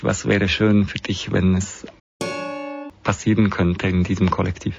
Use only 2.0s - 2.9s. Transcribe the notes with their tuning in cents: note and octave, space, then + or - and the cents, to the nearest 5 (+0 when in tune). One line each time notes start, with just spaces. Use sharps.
D4 -15 C#5 +0 G#5 +15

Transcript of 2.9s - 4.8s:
passieren könnte in diesem Kollektiv?